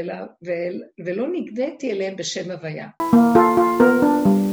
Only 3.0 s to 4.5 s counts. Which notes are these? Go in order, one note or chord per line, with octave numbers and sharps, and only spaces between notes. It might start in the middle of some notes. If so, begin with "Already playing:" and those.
Already playing: E4
A#3
F4 A4
F4
B3 A#4
D4
G3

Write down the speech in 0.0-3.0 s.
ולא נגליתי אליהם בשם הוויה.